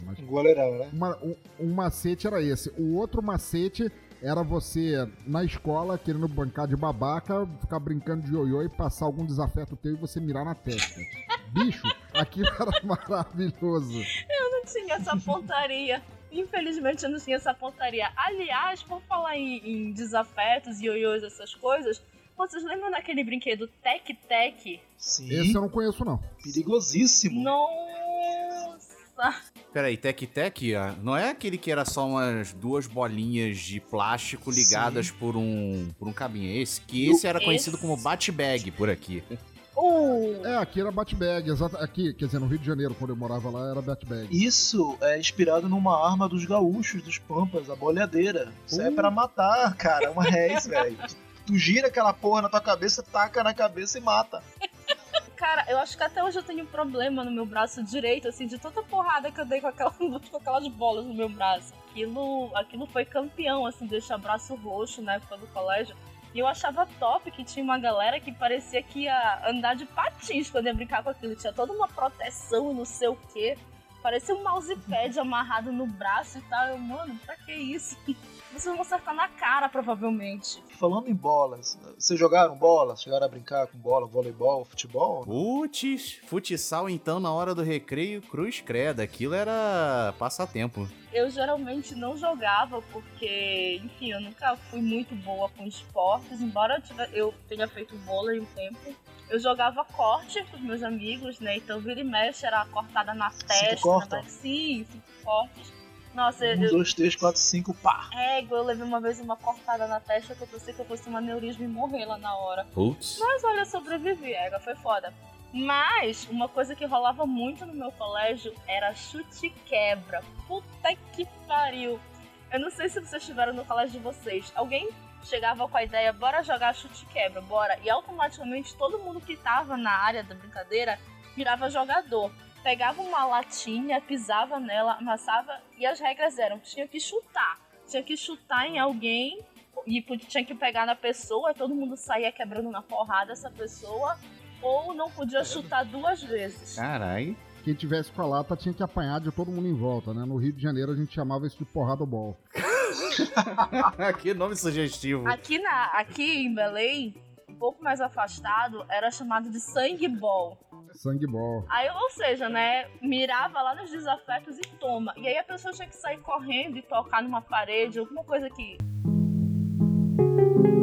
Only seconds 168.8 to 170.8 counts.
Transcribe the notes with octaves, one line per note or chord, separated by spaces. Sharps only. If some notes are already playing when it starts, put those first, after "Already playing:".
Already playing: G#2
E3 G#3
G#2
E3 G#3
C#3 F#4 G#4
G4
E3 G#3 C4
G#4